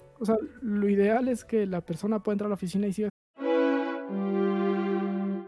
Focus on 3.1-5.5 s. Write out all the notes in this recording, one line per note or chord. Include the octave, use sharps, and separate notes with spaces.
C#4 E4 B4
G3 F4 G4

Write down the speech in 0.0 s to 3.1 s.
O sea, lo ideal es que la persona pueda entrar a la oficina y siga